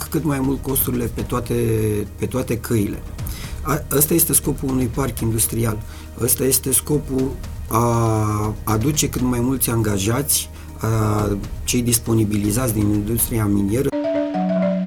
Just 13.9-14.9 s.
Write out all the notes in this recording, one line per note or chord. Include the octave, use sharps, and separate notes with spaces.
D4 D5
E5
D4 D5
F#3 F#5
E5
F#3
D5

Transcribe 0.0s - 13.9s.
cât mai mult costurile pe toate, pe toate căile. A, ăsta este scopul unui parc industrial. Ăsta este scopul a aduce cât mai mulți angajați, a, cei disponibilizați din industria minieră,